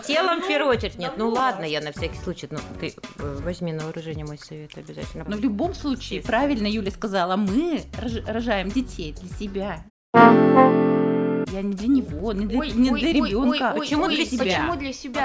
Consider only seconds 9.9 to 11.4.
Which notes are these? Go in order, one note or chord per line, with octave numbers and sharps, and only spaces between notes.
C3 F3 A3 A#3 D4 G4
C4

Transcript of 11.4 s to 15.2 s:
Я не для него, не для, Ой, не ой, для ой, ребенка. ой, ой, Почему ой, для себя? Почему для себя?